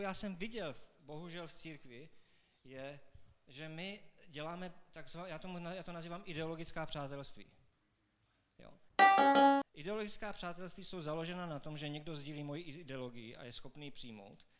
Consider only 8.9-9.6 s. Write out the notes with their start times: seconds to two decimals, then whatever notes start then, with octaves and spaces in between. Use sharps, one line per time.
8.99 G4
9.18 C#4
9.35 C#4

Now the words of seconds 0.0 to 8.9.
já jsem viděl, bohužel v církvi, je, že my děláme takzvané, já, tomu, já to nazývám ideologická přátelství. Jo.